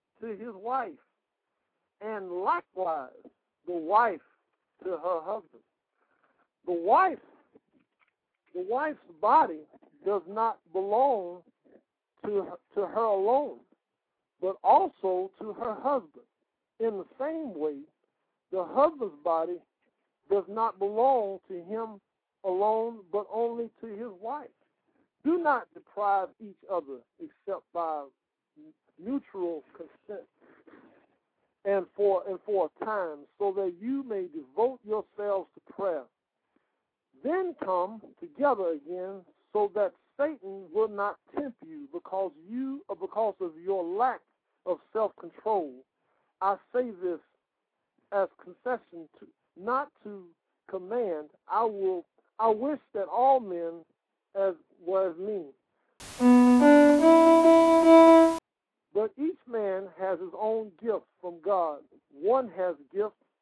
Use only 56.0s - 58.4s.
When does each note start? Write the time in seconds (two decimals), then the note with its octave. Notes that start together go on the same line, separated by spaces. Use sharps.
56.21 B3
56.61 D4
57.02 E4
57.42 E4
57.83 E4